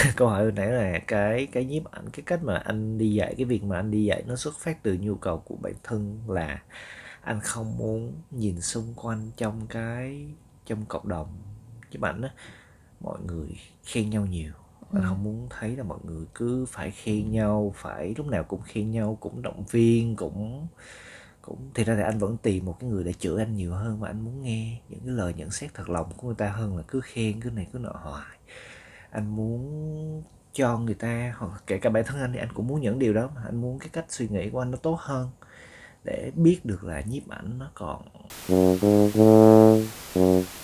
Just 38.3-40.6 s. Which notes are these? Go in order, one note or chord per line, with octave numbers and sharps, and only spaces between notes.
F#2
G#2
A2
F#2